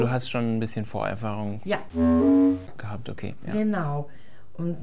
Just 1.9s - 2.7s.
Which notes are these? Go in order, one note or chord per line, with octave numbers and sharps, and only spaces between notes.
E2
F#2